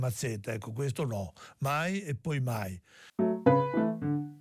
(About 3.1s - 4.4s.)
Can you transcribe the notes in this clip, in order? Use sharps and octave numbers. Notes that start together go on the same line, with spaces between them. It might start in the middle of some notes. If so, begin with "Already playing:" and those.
F#3 A3
C#3 B4
E3 A3
D3